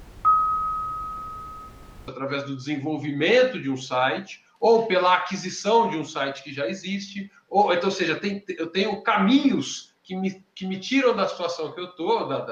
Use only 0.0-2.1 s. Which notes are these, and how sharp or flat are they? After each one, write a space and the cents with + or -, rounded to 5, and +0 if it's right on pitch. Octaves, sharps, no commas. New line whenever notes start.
D#6 +30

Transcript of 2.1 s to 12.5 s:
através do desenvolvimento de um site ou pela aquisição de um site que já existe, ou então, ou seja, tem, eu tenho caminhos que me, que me tiram da situação que eu estou,